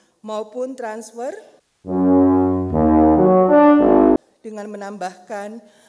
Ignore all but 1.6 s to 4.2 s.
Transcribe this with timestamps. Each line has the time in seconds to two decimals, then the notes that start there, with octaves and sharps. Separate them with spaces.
1.87 F#2
2.71 D#2
3.17 F#3
3.49 D4
3.79 G#1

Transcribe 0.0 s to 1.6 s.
maupun transfer